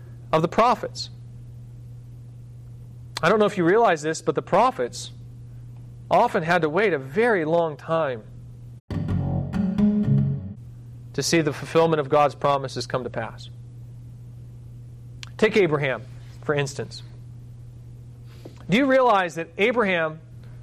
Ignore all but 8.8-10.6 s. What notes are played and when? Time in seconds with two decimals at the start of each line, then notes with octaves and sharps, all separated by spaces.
8.90 G1 E2
9.08 F#1 F3
9.53 F#3 G#3
9.78 G#3
10.03 A2 C#3
10.18 F#2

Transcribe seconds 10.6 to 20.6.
to see the fulfillment of God's promises come to pass. Take Abraham, for instance. Do you realize that Abraham